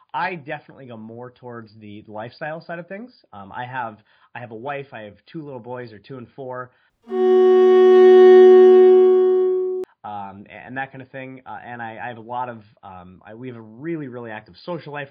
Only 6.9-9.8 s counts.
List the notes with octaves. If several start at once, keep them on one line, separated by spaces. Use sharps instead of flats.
A#3 F#4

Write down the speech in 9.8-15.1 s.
Um, and that kind of thing. Uh, and I, I have a lot of, um, I, we have a really, really active social life.